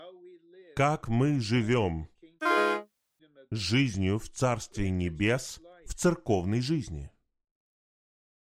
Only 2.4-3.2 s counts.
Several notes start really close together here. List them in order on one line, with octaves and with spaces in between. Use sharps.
D#4 F4 G#4 B4 G#3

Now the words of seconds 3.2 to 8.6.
жизнью в Царстве Небес в церковной жизни.